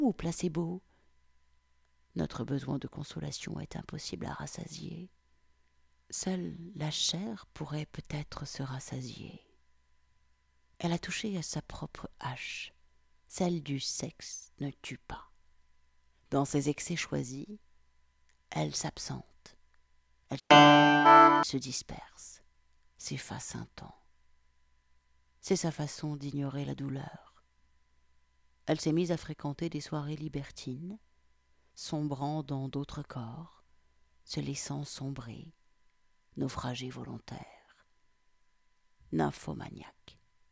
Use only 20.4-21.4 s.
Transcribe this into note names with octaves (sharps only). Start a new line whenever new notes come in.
D3 G5
D4 E4 A4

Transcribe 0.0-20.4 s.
ou placebo? Notre besoin de consolation est impossible à rassasier. Seule la chair pourrait peut-être se rassasier. Elle a touché à sa propre hache. Celle du sexe ne tue pas. Dans ses excès choisis, elle s'absente, elle